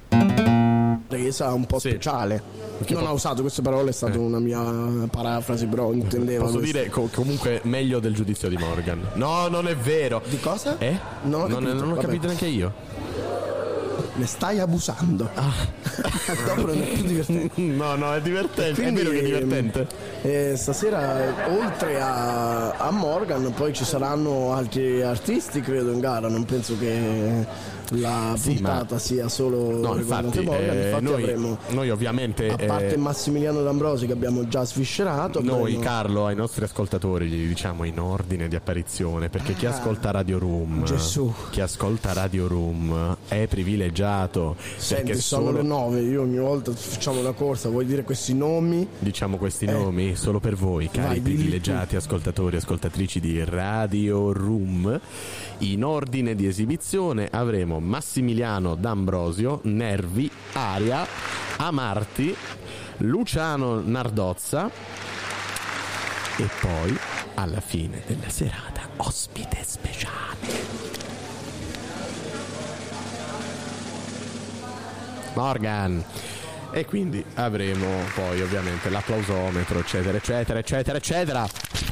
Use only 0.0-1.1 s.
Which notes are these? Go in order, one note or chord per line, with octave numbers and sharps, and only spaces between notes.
A#2
G3
B2
A3
A#2